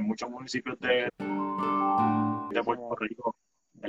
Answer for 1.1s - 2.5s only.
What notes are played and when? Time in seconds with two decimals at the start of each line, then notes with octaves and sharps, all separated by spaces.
1.20 G3 D4 A4
1.30 A#5
1.39 C6
1.49 C6
1.58 G3 D4 A4 D6
1.69 C6
1.80 G5
1.89 A5
1.98 A2 A3 D4 F#4 C6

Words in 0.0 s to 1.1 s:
muchos municipios de,